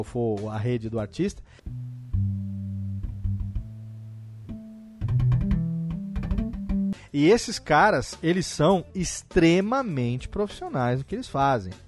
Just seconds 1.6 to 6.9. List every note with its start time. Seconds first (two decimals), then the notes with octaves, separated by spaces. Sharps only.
1.66 B2
2.13 G2
3.03 A2
3.09 G2
3.24 G2
3.40 G2
3.55 A2
4.49 A3
5.01 A2
5.08 B2
5.19 B2
5.32 E3
5.41 G3
5.51 E3
5.90 G3
6.16 D3
6.23 E3
6.31 G3
6.38 A3
6.53 G3
6.69 G3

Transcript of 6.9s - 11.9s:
E esses caras, eles são extremamente profissionais no que eles fazem.